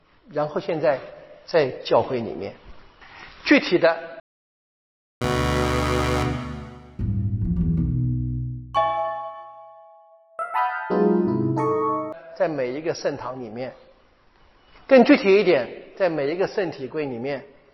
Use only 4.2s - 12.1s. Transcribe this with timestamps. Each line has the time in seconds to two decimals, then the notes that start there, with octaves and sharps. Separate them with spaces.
5.21 D2 B2
6.99 D1 G2
7.41 F2 E3
7.56 E2 F#3
7.77 B1
8.75 E5 G#5 C#6
10.39 E5 F5
10.54 F#5 A5 B5 D#6 F6 G6
10.90 F#3 G#3 B3 D#4 F4
11.25 G#2 C3 E4
11.56 D#4 A4 D#5 C#6